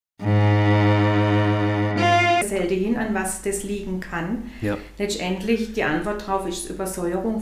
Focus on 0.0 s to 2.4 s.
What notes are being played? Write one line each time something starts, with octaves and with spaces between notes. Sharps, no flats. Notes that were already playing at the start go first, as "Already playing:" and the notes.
G#2
F4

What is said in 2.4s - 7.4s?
selten hin, an was das liegen kann. Ja. Letztendlich die Antwort darauf ist Übersäuerung